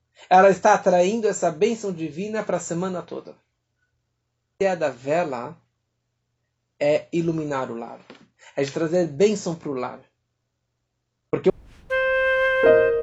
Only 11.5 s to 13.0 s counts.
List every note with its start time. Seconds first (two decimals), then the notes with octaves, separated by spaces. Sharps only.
11.90 C5
12.63 A#4 D#5